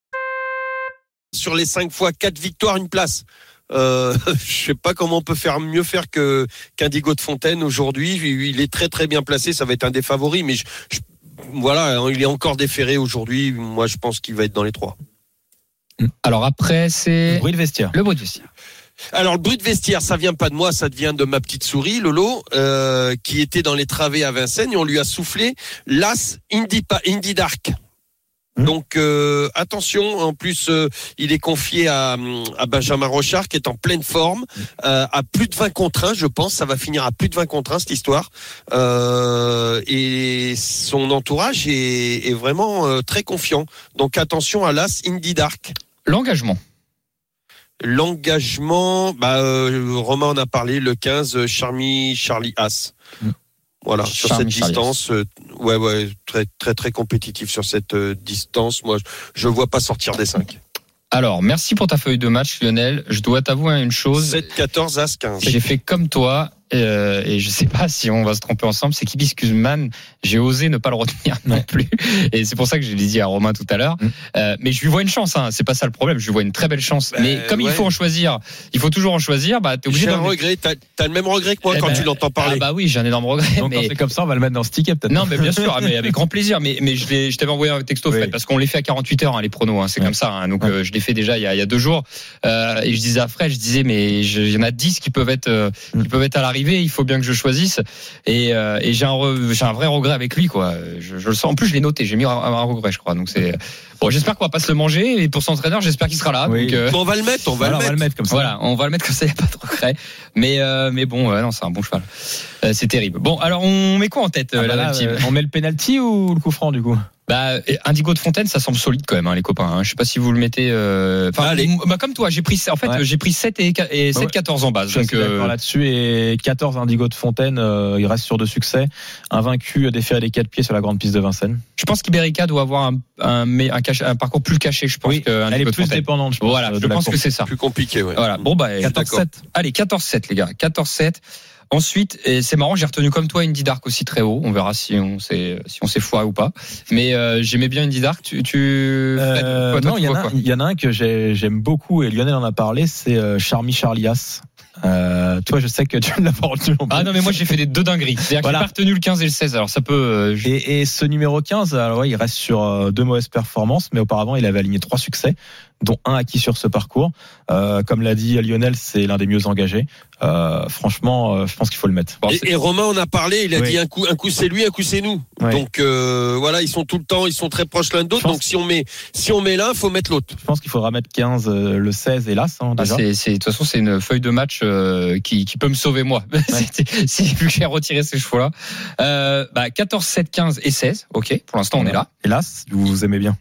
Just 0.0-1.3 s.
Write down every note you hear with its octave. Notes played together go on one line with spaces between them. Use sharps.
C5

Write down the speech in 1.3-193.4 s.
Sur les cinq fois, quatre victoires, une place. Euh, je sais pas comment on peut faire mieux faire que qu'Indigo de Fontaine aujourd'hui. Il est très très bien placé. Ça va être un des favoris, mais je, je- voilà, il est encore déféré aujourd'hui. Moi, je pense qu'il va être dans les trois. Alors après, c'est Bruit de vestiaire. le bruit de vestiaire. Alors le bruit de vestiaire, ça vient pas de moi, ça vient de ma petite souris Lolo, euh, qui était dans les travées à Vincennes et on lui a soufflé l'as Indy, Pa- Indy Dark. Hmm. Donc euh, attention, en plus euh, il est confié à, à Benjamin Rochard qui est en pleine forme, euh, à plus de 20 contre 1, je pense, ça va finir à plus de 20 contre 1 cette histoire. Euh, et son entourage est, est vraiment euh, très confiant. Donc attention à l'as Indy Dark. L'engagement. L'engagement, bah, euh, Romain en a parlé, le 15, euh, Charmy Charlie As. Mm. Voilà, sur cette Charlie distance, euh, ouais, ouais, très, très, très compétitif sur cette euh, distance. Moi, je ne vois pas sortir des 5. Alors, merci pour ta feuille de match, Lionel. Je dois t'avouer une chose. 7, 14, As, 15. J'ai fait comme toi, euh, et je sais pas si on va se tromper ensemble. C'est qu'Hibiscus Man, j'ai osé ne pas le retenir non plus. Et c'est pour ça que je l'ai dit à Romain tout à l'heure. Mm. Euh, mais je lui vois une chance, hein. c'est pas ça le problème. Je lui vois une très belle chance. Bah, mais comme il faut en choisir, il faut toujours en choisir, bah, t'es obligé J'ai un regret. T'as as le même regret que moi Eh quand ben, tu l'entends parler. Ah bah oui, j'ai un énorme regret. Donc quand mais... c'est comme ça, on va le mettre dans ce ticket peut-être. Non, mais bien sûr, ah, mais avec grand plaisir. Mais, mais je, t'avais envoyé un texto, Oui. Fred, parce qu'on les fait à 48 heures, hein, les pronos. Hein, c'est Ouais. comme ça. hein. donc, Ouais. euh, je l'ai fait déjà il y, a, il y a deux jours. Euh, et je disais à Fred, je disais, mais il y en a 10 qui peuvent être, euh, Mm. qui peuvent être à l'arrivée. Il faut bien que je choisisse. Et, euh, et j'ai un, vrai regret avec lui, quoi. Je, je le sens. En plus, je l'ai noté. J'ai mis un, un regret, je crois. Donc, c'est bon. J'espère qu'on va pas se le manger. Et pour son entraîneur, j'espère qu'il sera là. Oui. Donc, euh, on va le mettre, on va Voilà, on le va mettre. le mettre comme ça. voilà, on va le mettre comme ça, il n'y a pas de regret. Mais, euh, mais bon, euh, non, c'est un bon cheval. Euh, c'est terrible. Bon, alors on met quoi en tête, Ah euh, bah la là, team euh, on met le penalty ou le coup franc du coup? Bah, Indigo de Fontaine, ça semble solide quand même, hein, les copains. hein. Je sais pas si vous le mettez. euh, Enfin, Allez. bah, comme toi, j'ai pris. En fait, Ouais. j'ai pris 7 et, et 7 Ouais. 14 en base. Je Donc, suis euh, d'accord là-dessus. Et 14 Indigo de Fontaine, euh, il reste sur de succès. Invaincu, déféré des quatre pieds sur la grande piste de Vincennes. je pense qu'Iberica doit avoir un, un, mais un, cache- un parcours plus caché, je pense, Oui, que Elle est plus Fontaine. dépendante, je pense. Voilà, euh, je pense que c'est ça. Plus compliqué, ouais. Voilà. Bon, bah, 14-7. Allez, 14-7, les gars. 14-7. Ensuite, et c'est marrant, j'ai retenu comme toi Indy Dark aussi très haut. On verra si on s'est si on s'est foiré ou pas. Mais euh, j'aimais bien Indy Dark. Tu, tu... Euh, quoi, toi, non, il y, en a, quoi il y en a un que j'ai- j'aime beaucoup et Lionel en a parlé, c'est euh, Charmy Charlias. Euh, toi, je sais que tu ne l'as pas retenu. Ah non, mais moi j'ai fait des deux dingueries. C'est-à-dire que j'ai pas retenu le 15 et le 16. Alors ça peut. euh, je- Et, et ce numéro 15, alors ouais, il reste sur euh, deux mauvaises performances, mais auparavant, il avait aligné trois succès, dont un acquis sur ce parcours. Euh, comme l'a dit Lionel, c'est l'un des mieux engagés. Euh, franchement, euh, je pense qu'il faut le mettre. Bon, Et, et Romain en a parlé, il a Oui. dit un coup, un coup c'est lui, un coup c'est nous. Ouais. Donc euh, voilà, ils sont tout le temps, ils sont très proches l'un de l'autre. Je Donc si on met, si on met l'un, faut mettre l'autre. Je pense qu'il faudra mettre 15, euh, le 16 hélas, hein, Ah, déjà. c'est, c'est- de toute façon, c'est une feuille de match euh, qui, qui peut me sauver moi. Si vu que j'ai retiré ces chevaux-là. Euh, bah, 14, 7, 15 et 16. Ok, pour l'instant, on est là. Hélas, vous aimez bien.